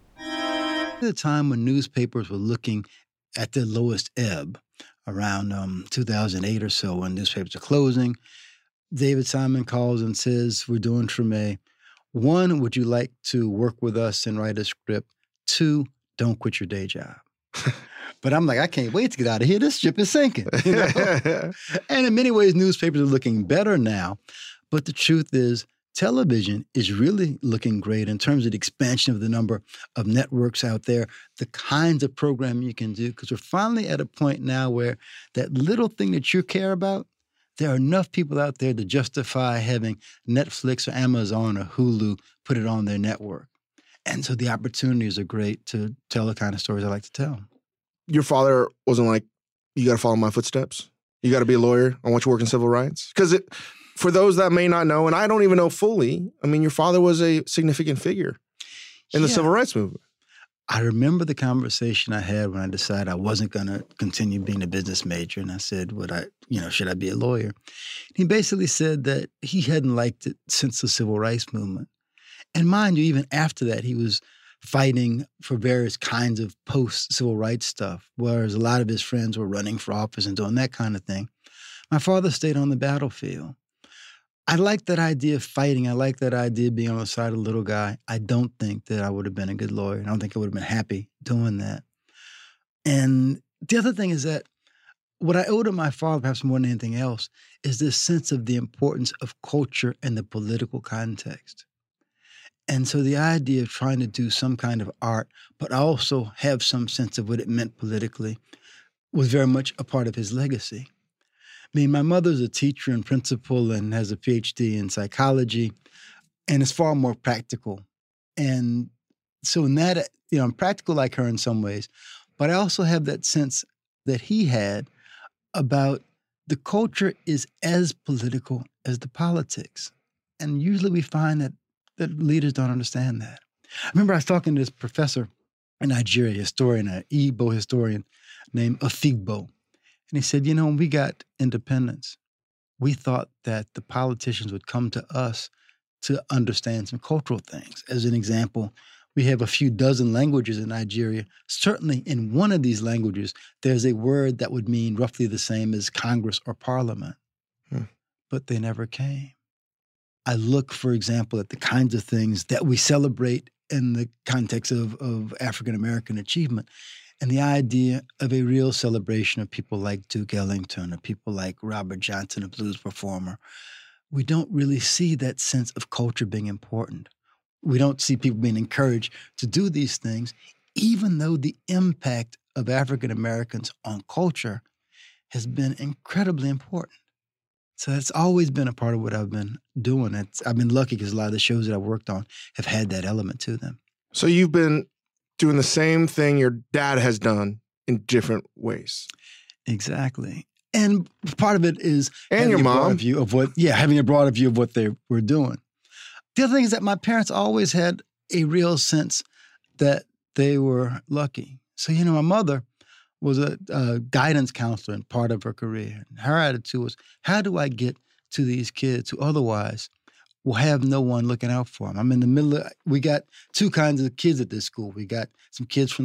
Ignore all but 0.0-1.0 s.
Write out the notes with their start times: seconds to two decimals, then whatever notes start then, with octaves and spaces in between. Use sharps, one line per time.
0.18 C4 D#4 E4 G5 G#6 A#6